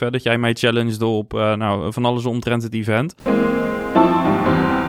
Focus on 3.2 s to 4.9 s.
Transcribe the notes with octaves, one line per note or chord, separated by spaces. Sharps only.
E3 G#3 A#3 C4
F3 C4 E4 A5 C#6 E6
D#2 G#2 F3 G3
E2 E3 G3 C4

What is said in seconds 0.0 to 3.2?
Hè, dat jij mij challenged op uh, nou, van alles omtrent het event.